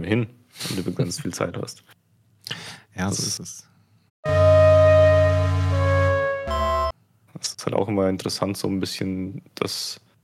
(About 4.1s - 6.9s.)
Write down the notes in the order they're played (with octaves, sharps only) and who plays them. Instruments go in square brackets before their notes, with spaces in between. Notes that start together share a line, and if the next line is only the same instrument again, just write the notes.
[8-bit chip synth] F#2 D3 [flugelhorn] D#5
[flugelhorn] C#5
[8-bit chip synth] D2 C6 [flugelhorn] E5